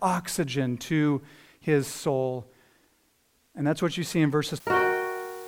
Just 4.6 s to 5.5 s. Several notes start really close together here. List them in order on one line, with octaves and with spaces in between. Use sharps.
A#4 F#4 G5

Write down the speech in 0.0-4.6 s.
oxygen to his soul. And that's what you see in verses